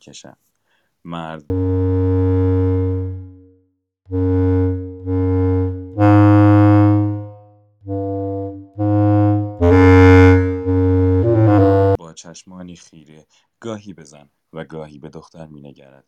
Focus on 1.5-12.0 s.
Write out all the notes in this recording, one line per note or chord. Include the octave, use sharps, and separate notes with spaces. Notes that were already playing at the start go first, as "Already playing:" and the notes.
Already playing: F#2
F#2
F#2
G#2
G2
G#2
F2
F#2
F#2
A#2
A2
G#2
G2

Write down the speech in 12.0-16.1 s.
با چشمانی خیره گاهی به زن و گاهی به دختر می نگرد